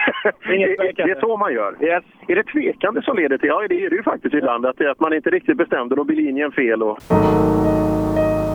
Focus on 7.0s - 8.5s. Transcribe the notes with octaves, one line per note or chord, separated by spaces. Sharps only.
G#1 G#2 D#3 F#3 A3 D#5
D#5
D#5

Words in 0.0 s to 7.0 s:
Inget det, det är så man gör? Yes. Är det tvekande som leder till... Ja, det är det ju faktiskt ibland. Att, det, att man inte riktigt bestämde, då blir linjen fel. Och...